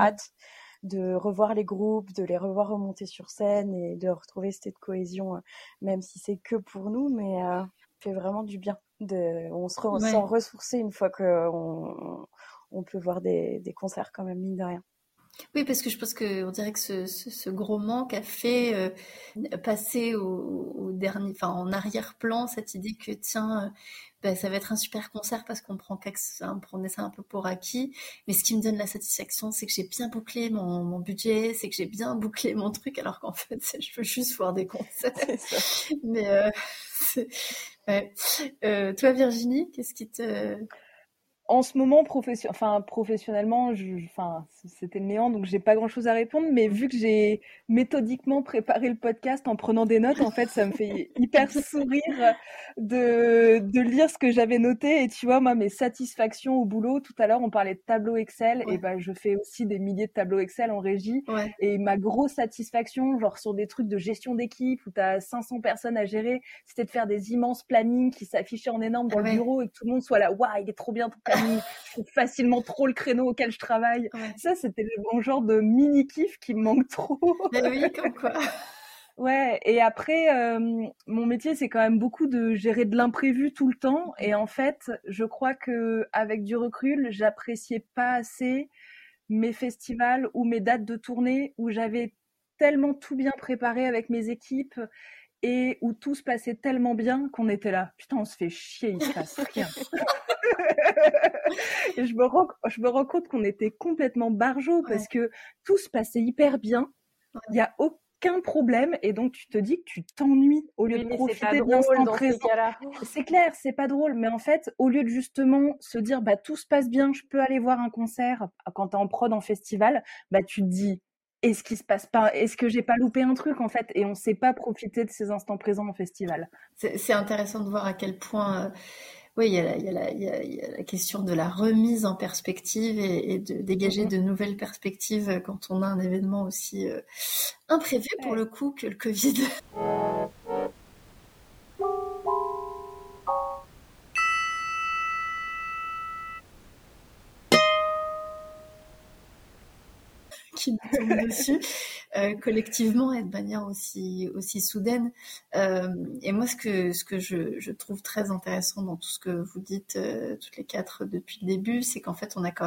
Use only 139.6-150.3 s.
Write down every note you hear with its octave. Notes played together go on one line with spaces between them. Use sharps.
B2 E3 F#3 G#3 G#4 A4
D3 G3 B3 C#4 A4 A#4
G4 G#4 F#5 G5 D6
G4 G#4 F5 G#5 B5 C6
C#5 G5 G#5 A#5 C#6 D#6
E6 B6 E7
D#5 C6